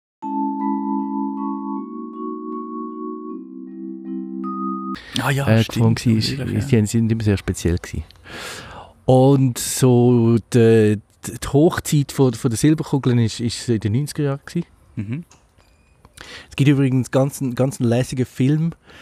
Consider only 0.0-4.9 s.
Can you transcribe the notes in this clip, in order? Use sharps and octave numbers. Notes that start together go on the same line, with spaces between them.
G#3 C#4 E4 A5
G#3 C#4 E4 B5
G#3 C#4 E4
G#3 C#4 E4 C#6
A#3 D#4 F#4
A#3 D#4 F#4 C#6
A#3 D#4 F#4 C#6
A#3 D#4 F#4
G3 C4 E4
G3 C4 E4
G3 C4 E4
G3 C4 E4 D#6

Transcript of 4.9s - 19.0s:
Ah ja, äh, stimmt. war. natürlich, Die sind immer sehr speziell. Gewesen. Und so die, die Hochzeit von, von der Silberkugeln ist, ist so in den 90er Jahren. Gewesen. ja. Mhm. Es gibt übrigens ganz, einen- ganz einen lässigen Film